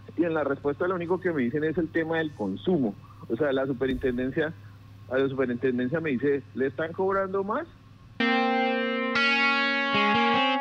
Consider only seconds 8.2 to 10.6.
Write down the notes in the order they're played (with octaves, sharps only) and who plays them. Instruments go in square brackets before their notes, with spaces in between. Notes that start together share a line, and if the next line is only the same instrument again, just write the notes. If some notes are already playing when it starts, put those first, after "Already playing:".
Already playing: [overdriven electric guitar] A#3 [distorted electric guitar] C4
[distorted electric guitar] C#4
[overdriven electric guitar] G#3
A#3
C4